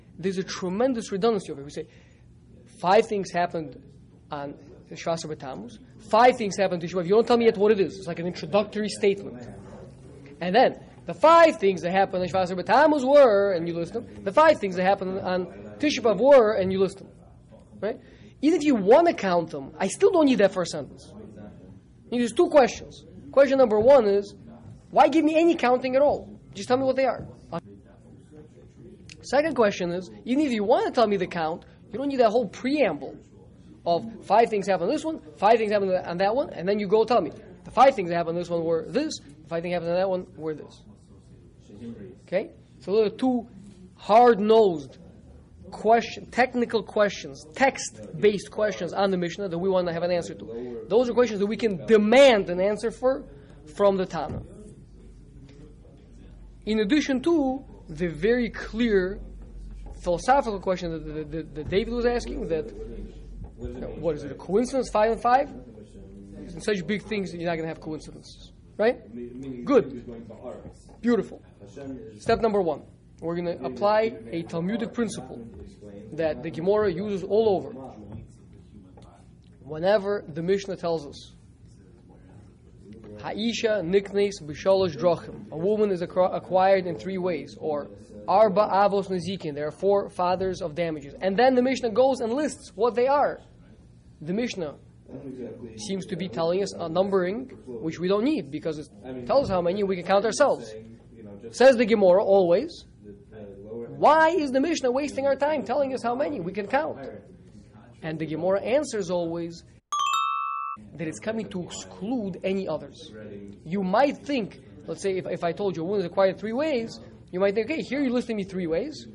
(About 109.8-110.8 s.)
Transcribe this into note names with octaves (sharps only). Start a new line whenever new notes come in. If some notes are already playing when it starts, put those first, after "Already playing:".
D6
C#6
E7
E6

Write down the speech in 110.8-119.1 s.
that it's coming to exclude any others. You might think, let's say, if, if I told you a woman is acquired three ways, you might think, okay, here you're listing me three ways.